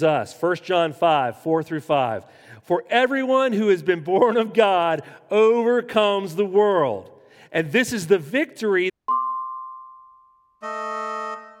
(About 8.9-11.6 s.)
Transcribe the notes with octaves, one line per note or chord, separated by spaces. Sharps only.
C6 D6
A3 D#5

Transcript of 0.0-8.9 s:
us 1 John 5 4 through 5. For everyone who has been born of God overcomes the world. And this is the victory